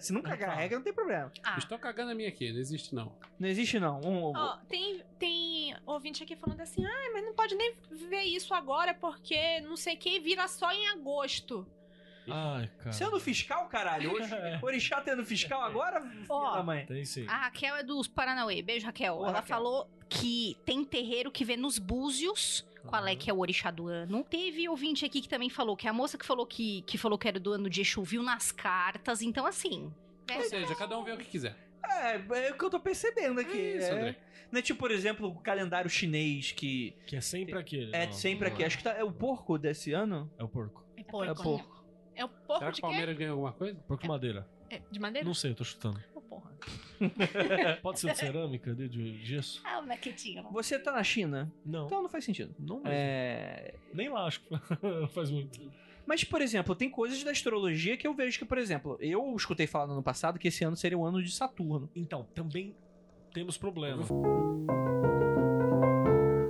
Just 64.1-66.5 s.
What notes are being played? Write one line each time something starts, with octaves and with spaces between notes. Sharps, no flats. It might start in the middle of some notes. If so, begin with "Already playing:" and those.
Already playing: C#2
G#4
D#3
C3 C5
B4
C#2 A#4
A#4
C3 A#4
B4
C3
C5
C#2 A4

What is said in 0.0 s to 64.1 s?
Se não cagar a Tá. regra, não tem problema. Ah, Estou cagando a minha aqui, não existe não. Não existe, não. Um, Ó, tem, tem ouvinte aqui falando assim: ah, mas não pode nem ver isso agora porque não sei o que vira só em agosto. Ai, cara. Sendo fiscal, caralho. Hoje, Orixá tendo fiscal agora, Ó. da mãe. Tem sim. A Raquel é dos Paranauê. Beijo, Raquel. Ô, Ela Raquel. falou que tem terreiro que vê nos búzios qual é que é o orixá do ano. Teve ouvinte aqui que também falou que a moça que falou que, que falou que era do ano de Exu viu nas cartas. Então, assim... Ou seja, cada um vê o que quiser. É, é o que eu tô percebendo aqui. É isso, é. André. Não é tipo, por exemplo, o calendário chinês que Que é sempre aquele. é Não, sempre aqui. é. Acho que tá, é o porco desse ano. É o porco. É É porco. É o porco Será de que o quê? Palmeiras ganha alguma coisa? Porco de madeira. É, de madeira? Não sei, eu tô chutando. Ô, porra. Pode ser de cerâmica, de, de gesso? Ah, o maquetinho. Você tá na China? Não. Então não faz sentido. Não mesmo. É... Nem lá, acho que faz muito. Mas, por exemplo, tem coisas da astrologia que eu vejo que, por exemplo, eu escutei falar no ano passado que esse ano seria o ano de Saturno. Então, também temos problemas.